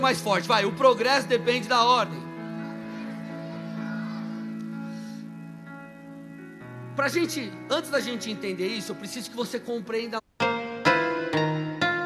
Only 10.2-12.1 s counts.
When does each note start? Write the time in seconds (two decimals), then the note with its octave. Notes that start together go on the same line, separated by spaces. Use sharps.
10.40 A#3 C5
10.85 E4 F4 B4 C5
11.33 D#3 A#5
11.81 F4